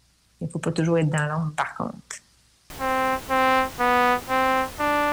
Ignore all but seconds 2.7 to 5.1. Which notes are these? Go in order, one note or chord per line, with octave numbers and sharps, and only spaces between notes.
C4
C4
B3
C4
D4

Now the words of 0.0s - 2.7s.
il ne faut pas toujours être dans l'ombre, par contre.